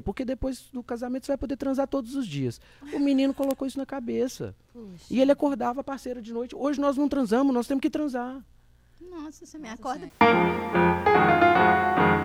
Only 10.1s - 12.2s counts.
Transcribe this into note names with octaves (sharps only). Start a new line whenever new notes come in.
A#3 A#4
F2 F3 G#3
F2 F3 G#3
G#4
F2 D#3 G#3 F#4
F4
F4
F2 F3 G#3 F#4
F2 D#3 G#3